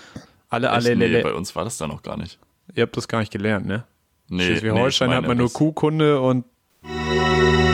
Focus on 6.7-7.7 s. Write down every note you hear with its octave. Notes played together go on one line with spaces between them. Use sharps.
D#2 F#4 B5 E6 A#6